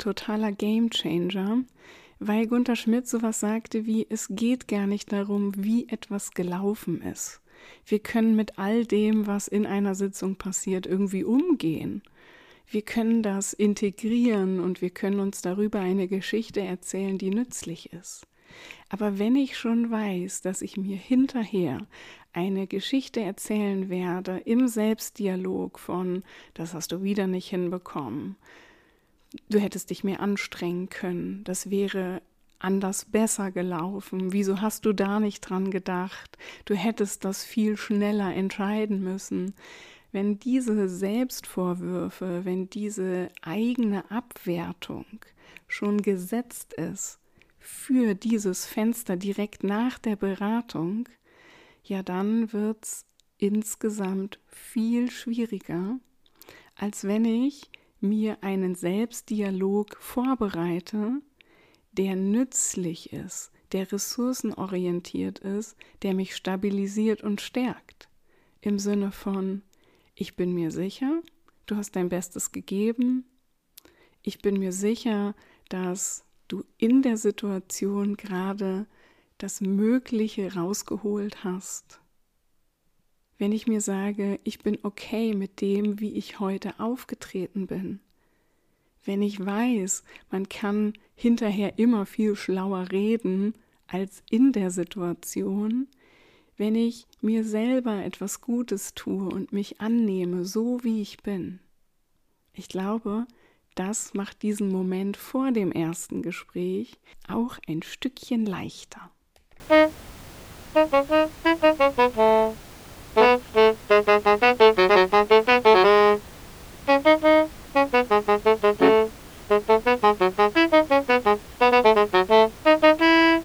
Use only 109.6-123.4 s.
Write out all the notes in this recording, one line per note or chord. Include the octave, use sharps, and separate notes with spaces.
D#4
D#4
C#4
D#4
E4
D#4
C#4
B3
A3
A3
B3
A3
G#3
G#3
G#3
B3
A3
F#3
G#3
F#3
G#3
A3
B3
A3
F#3
G#3
C#4
D#4
D#4
C#4
B3
G#3
G#3
A3
G#3
C#3 F#3 A3
G#3
A3
B3
G#3
F#3
G#3
E4
D#4
C#4
B3
G#3
B3
B3
A3
G#3
F#3
A3
D#4
D#4
E4